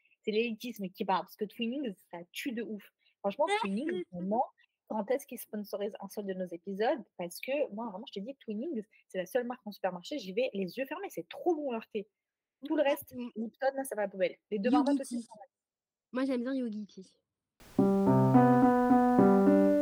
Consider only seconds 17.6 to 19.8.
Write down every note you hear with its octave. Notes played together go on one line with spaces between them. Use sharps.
G3
C3
B3
B3
B3
G3
D4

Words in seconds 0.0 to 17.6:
C'est l'élitisme qui parle parce que Twinings, ça tue de ouf. Franchement, Twinings, vraiment, quand est-ce qu'ils sponsorisent un seul de nos épisodes? Parce que moi, vraiment, je te dis, Twinings, c'est la seule marque en supermarché, j'y vais les yeux fermés, c'est trop bon leur thé. Tout le reste. Lipton, ça va à la poubelle. Les 2 marmottes aussi. Moi, j'aime bien Yogiti.